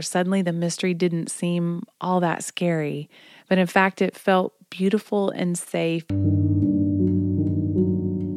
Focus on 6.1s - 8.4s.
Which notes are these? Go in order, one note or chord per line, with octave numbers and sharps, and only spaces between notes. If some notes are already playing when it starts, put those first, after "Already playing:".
Already playing: G2
D#3
G2
F#3
D#3
F#3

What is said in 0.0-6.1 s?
suddenly the mystery didn't seem all that scary, but in fact, it felt beautiful and safe,